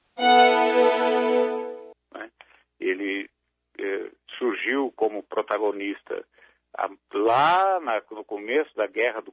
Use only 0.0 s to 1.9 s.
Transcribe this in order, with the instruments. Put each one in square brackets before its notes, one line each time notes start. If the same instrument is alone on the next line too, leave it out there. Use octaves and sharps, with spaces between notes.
[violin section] B3 E4 A4 F#5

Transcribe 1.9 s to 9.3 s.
Né? Ele é, surgiu como protagonista a, lá na, no começo da guerra do